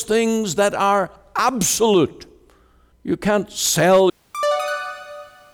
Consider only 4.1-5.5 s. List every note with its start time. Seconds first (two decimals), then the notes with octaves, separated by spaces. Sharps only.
4.35 D6
4.43 D5
4.51 F#5
4.59 D#6
4.68 F#6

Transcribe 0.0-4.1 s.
things that are absolute. You can't sell